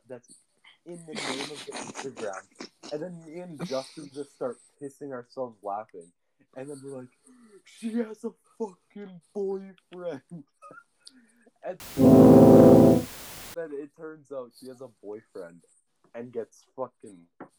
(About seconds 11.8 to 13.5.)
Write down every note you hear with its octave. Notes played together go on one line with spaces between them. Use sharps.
D#2 A2 C3 E3 B3 C4